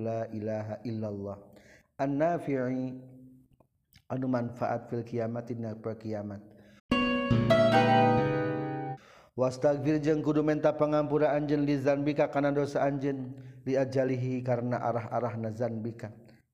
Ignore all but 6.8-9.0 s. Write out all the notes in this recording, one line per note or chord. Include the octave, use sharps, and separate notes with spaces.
B3 C#5
A#2 D3 G#3
C#4 E5
D#4 G4 B4
C#3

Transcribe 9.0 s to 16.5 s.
Wastagfir jeung kudu menta pangampura anjeun li zanbika kana dosa anjeun. Li ajalihi karena arah-arahna zanbika.